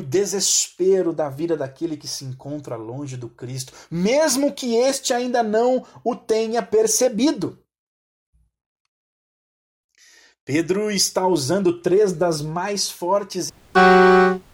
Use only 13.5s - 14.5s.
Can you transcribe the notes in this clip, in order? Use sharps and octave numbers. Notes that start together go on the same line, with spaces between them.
F#3 F#4 G4